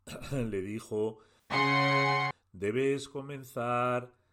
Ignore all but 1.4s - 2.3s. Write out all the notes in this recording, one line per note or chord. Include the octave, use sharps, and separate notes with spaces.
C#3 G#4 F#5 C6 C#7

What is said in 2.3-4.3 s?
debes comenzar